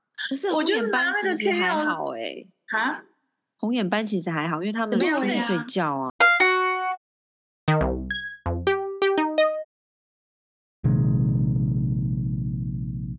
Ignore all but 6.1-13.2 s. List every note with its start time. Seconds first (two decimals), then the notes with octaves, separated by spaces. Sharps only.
6.20 F5
6.40 F#4
7.68 D#3
7.81 C2
8.11 G#6
8.46 F2
8.67 G4
9.02 G4
9.18 D#4
9.38 D#5
10.84 A#1 C3 D#3 G#3